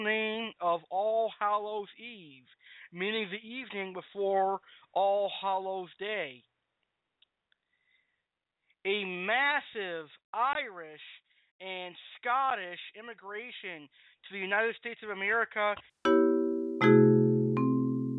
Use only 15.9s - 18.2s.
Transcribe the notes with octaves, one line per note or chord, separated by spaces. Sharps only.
B3 E4 G4 C#5
C3 A3 E4 F#4 G#4
C4